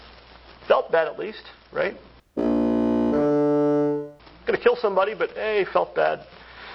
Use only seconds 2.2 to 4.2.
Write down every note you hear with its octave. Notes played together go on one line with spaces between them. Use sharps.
A#1
D3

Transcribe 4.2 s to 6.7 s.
Going to kill somebody, but hey, felt bad.